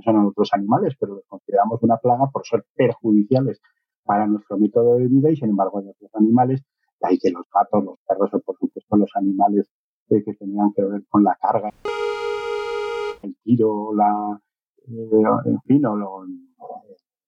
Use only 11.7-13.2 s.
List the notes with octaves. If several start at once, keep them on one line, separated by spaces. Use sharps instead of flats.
G#4 A#4